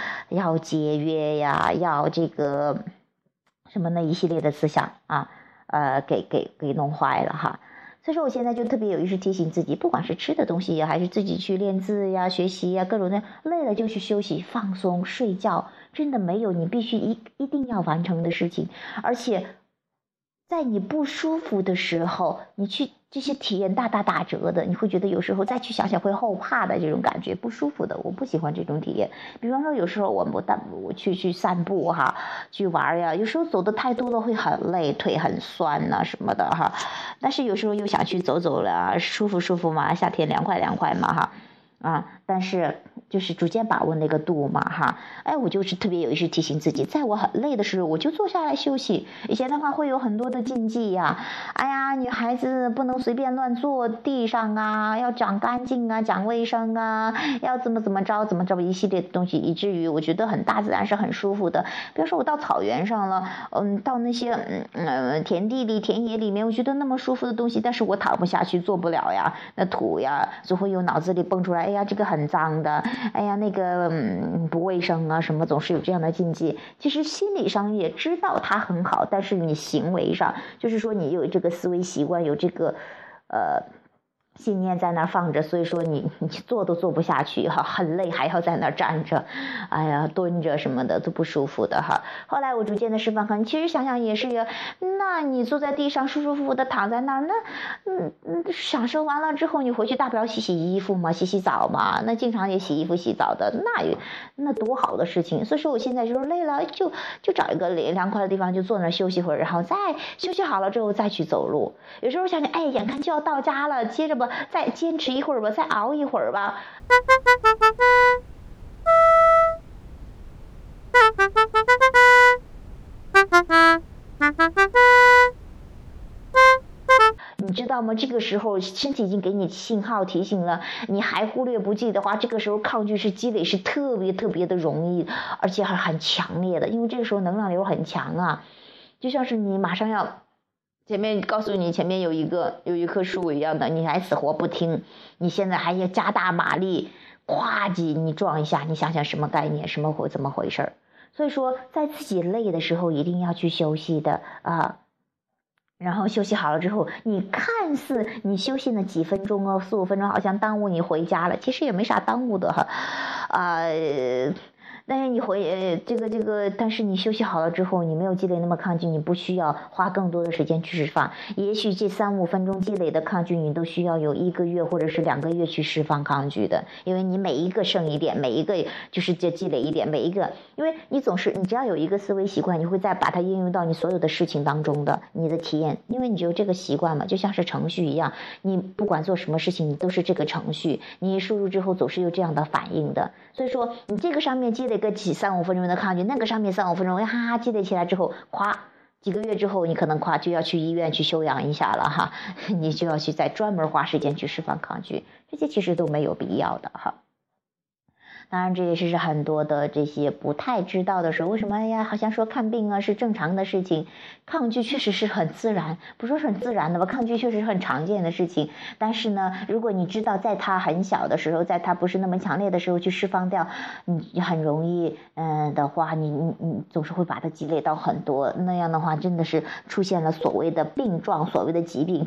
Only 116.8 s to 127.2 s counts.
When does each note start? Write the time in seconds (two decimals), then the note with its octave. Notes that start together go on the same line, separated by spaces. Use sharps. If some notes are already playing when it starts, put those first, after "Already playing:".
116.91 B4
117.09 C5
117.27 B4
117.45 A4
117.62 A4
117.80 B4
118.87 E5
120.95 B4
121.01 A4
121.19 G4
121.37 A4
121.55 A4
121.68 B4
121.81 C5
121.95 B4
123.15 G4
123.33 F4
123.51 E4
124.22 D4
124.40 E4
124.58 G4
124.75 B4
126.36 C5
126.89 C5
126.99 A4